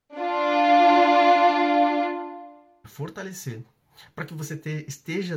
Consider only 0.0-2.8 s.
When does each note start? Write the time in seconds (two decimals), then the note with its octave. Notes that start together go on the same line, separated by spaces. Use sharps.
0.16 D4 F4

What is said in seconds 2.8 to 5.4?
fortalecer para que você te, esteja